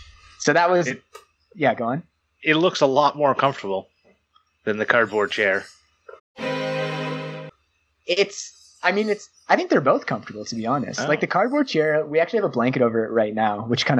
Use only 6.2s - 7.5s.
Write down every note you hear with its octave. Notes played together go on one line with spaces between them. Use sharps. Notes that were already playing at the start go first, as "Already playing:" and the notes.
D#3 G#3 C4 B4 C5